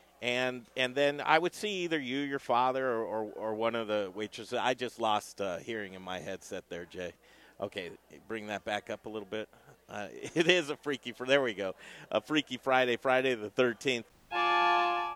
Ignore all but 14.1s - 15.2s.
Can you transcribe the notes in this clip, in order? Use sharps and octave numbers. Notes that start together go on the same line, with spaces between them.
F4 D5 G#5 A5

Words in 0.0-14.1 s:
and and then I would see either you, your father, or, or, or one of the waitresses. I just lost uh, hearing in my headset there, Jay. Okay, bring that back up a little bit. Uh, it is a freaky, for there we go, a freaky Friday, Friday the 13th.